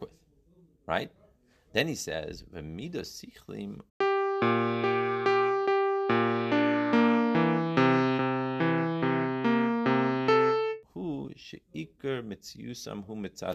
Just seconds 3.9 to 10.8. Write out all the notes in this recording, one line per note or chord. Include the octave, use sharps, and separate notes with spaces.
G4
A#2
G4
G4
G4
A#2
D4
A#3
E3
C3
C3
E3
C3
A#3
C3
A4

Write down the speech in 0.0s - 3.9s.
with, right? Then he says, "V'midas sichlim